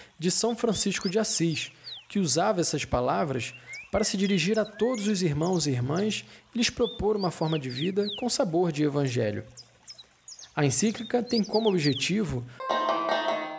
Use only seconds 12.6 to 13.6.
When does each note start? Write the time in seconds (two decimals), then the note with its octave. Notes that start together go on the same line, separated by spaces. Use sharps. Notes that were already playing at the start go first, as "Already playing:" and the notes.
Already playing: C5
12.69 A3 D#4
12.89 E3
13.09 A3 D#4
13.28 D#3